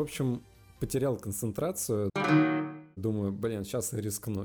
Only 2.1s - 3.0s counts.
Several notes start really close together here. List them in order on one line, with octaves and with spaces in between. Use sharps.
G3 A#2 F#3 D#3